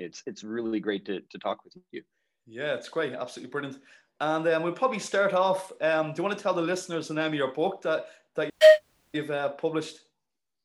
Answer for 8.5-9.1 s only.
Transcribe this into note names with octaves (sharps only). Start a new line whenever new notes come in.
D#5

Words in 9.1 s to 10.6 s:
you've uh, published?